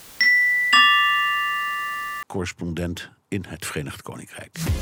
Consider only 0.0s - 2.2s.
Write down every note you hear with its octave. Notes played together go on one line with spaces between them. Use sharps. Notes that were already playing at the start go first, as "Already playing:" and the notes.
B6
D6 A6 F7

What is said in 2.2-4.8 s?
correspondent in het Verenigd Koninkrijk.